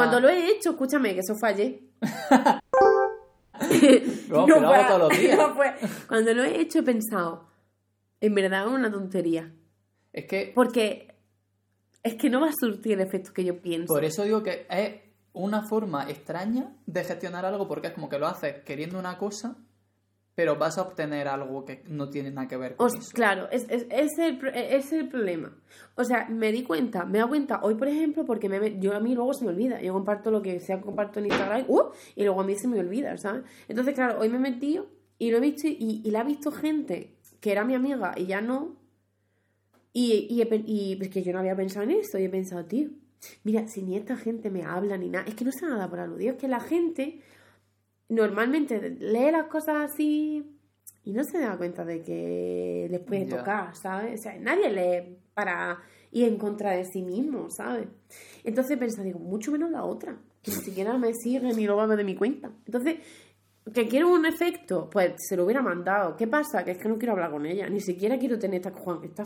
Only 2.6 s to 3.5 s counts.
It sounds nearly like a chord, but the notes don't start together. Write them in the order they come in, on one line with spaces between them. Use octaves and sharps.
C5 G5 G4 A4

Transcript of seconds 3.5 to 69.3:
No, que lo hago todos los días. Cuando lo he hecho he pensado, en verdad es una tontería. Es que Porque es que no va a surtir el efecto que yo pienso. Por eso digo que es una forma extraña de gestionar algo porque es como que lo haces queriendo una cosa, pero vas a obtener algo que no tiene nada que ver con eso. claro, es, es, es el, es el problema. O sea, me di cuenta, me he dado cuenta hoy, por ejemplo, porque me, yo a mí luego se me olvida. Yo comparto lo que sea comparto en Instagram ¡uh! y luego a mí se me olvida, ¿sabes? Entonces, claro, hoy me he metido y lo he visto y, y la ha visto gente que era mi amiga y ya no. Y, y, he y es que yo no había pensado en esto y he pensado, tío, mira, si ni esta gente me habla ni nada, es que no sé nada por aludido, es que la gente normalmente lee las cosas así y no se da cuenta de que les puede tocar, ¿sabes? O sea, nadie lee para ir en contra de sí mismo, ¿sabes? Entonces pensé, digo, mucho menos la otra, que ni siquiera me sigue ni lo va a ver de mi cuenta. Entonces, que quiero un efecto, pues se lo hubiera mandado. ¿Qué pasa? Que es que no quiero hablar con ella, ni siquiera quiero tener esta Juan, está